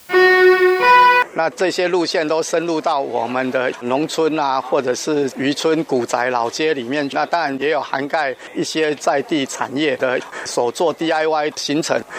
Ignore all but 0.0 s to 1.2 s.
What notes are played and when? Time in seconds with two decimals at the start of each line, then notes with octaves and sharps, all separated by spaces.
0.11 F#4
0.81 B4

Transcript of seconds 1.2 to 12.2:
那这些路线都深入到我们的农村啊，或者是渔村、古宅、老街里面。那当然也有涵盖一些在地产业的手作 DIY 行程。